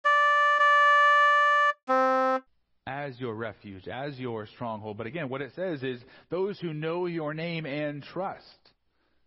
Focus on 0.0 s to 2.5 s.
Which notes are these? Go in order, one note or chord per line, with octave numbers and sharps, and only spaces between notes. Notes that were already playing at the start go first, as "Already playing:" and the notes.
D5
D5
C4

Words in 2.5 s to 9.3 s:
as your refuge, as your stronghold? But again, what it says is those who know your name and trust.